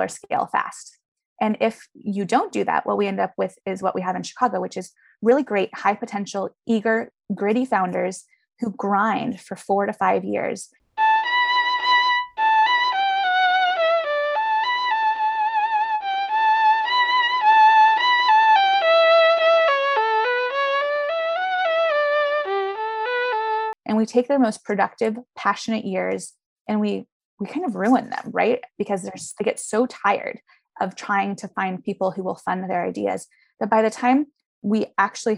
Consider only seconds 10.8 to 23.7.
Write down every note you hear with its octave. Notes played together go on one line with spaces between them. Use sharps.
A5
B5
B5
A5
B5
G5
F#5
E5
D5
A5
B5
A5
A5
G5
A5
B5
A5
B5
A5
G5
E5
E5
C#5
A4
B4
C#5
D5
E5
F#5
E5
D5
G4
A4
B4
A4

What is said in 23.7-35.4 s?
And we take their most productive passionate years and we we kind of ruin them right? Because they're they get so tired of trying to find people who will fund their ideas that by the time we actually